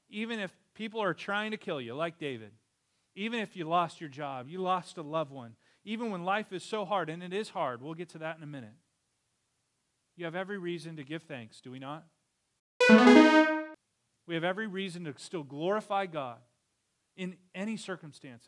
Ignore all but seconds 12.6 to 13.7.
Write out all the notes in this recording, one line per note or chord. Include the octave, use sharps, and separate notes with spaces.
B4
A3
B3
G#4
D#4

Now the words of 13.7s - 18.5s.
We have every reason to still glorify God in any circumstance,